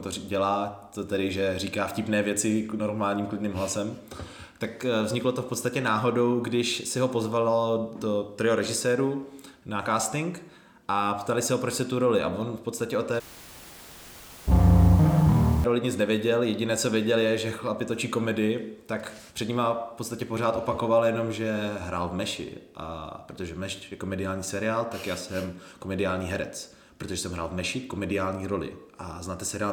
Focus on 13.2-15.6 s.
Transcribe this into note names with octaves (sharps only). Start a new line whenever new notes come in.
C2 F#2 F3
D#3 F3
D#2 A#2 G3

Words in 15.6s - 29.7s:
roli nic nevěděl, jediné, co věděl, je, že chlapi točí komedii, tak před ním v podstatě pořád opakoval jenom, že hrál v Meši. A protože Meš je komediální seriál, tak já jsem komediální herec protože jsem hrál v Meši komediální roli. A znáte seriál